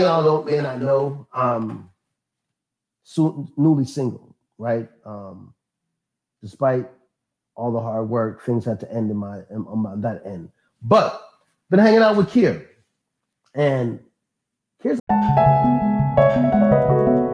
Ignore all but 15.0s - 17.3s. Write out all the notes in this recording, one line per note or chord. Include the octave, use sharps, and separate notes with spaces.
G#3 F#5 A5
C#3
E5 G#5
C#3
B3
G#3
C#3
C#3 C#5 E5
B3
E5
G#3 F#5
C#5 E5
C#3 B4 D#5
C#3 F#4 A4
B3 C#5 E5